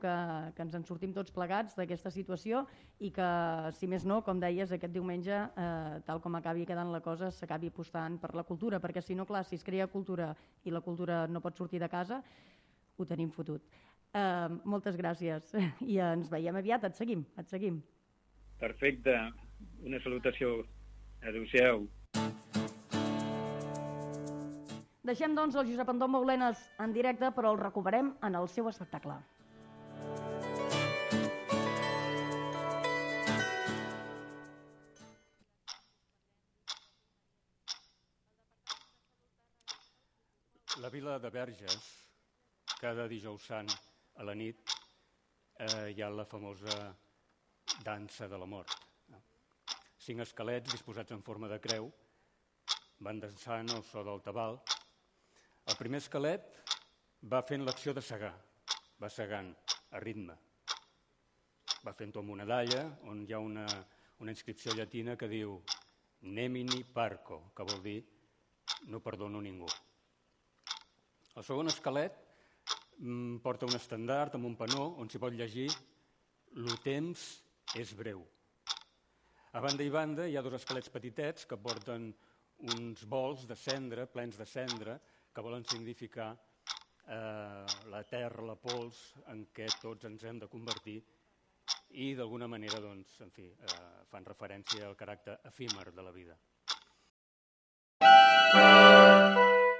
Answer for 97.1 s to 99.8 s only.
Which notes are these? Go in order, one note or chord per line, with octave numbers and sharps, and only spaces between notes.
E5 G5 F#6
G#2 G3 D6
B4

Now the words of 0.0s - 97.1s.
que, que ens en sortim tots plegats d'aquesta situació i que, si més no, com deies, aquest diumenge, eh, tal com acabi quedant la cosa, s'acabi apostant per la cultura, perquè si no, clar, si es crea cultura i la cultura no pot sortir de casa, ho tenim fotut. Eh, moltes gràcies i ens veiem aviat, et seguim, et seguim. Perfecte. Una salutació. Adéu-siau. Deixem, doncs, el Josep Andó Moulenes en directe, però el recuperem en el seu espectacle. La vila de Verges, cada dijous sant a la nit, eh, hi ha la famosa dansa de la mort. Cinc esquelets disposats en forma de creu van dansant al so del tabal. El primer esquelet va fent l'acció de segar, va segant a ritme. Va fent-ho amb una dalla on hi ha una, una inscripció llatina que diu Nemini Parco, que vol dir no perdono ningú. El segon esquelet mm, porta un estandard amb un panó on s'hi pot llegir «Lo temps és breu. A banda i banda hi ha dos esquelets petitets que porten uns bols de cendra, plens de cendra, que volen significar eh, la terra, la pols en què tots ens hem de convertir i d'alguna manera doncs, en fi, eh, fan referència al caràcter efímer de la vida.